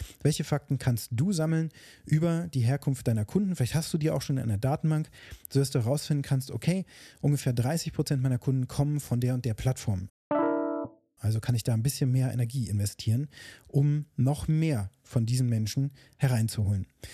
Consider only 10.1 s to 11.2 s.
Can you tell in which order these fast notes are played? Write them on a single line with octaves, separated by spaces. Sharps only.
D4 E5 E4 A#4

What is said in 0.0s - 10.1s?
welche Fakten kannst du sammeln über die Herkunft deiner Kunden? Vielleicht hast du die auch schon in einer Datenbank, sodass du herausfinden kannst, okay, ungefähr 30 Prozent meiner Kunden kommen von der und der Plattform.